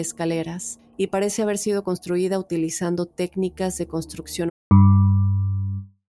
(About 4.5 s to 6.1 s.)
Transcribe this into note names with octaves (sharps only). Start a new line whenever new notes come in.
G2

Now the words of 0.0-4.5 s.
escaleras, y parece haber sido construida utilizando técnicas de construcción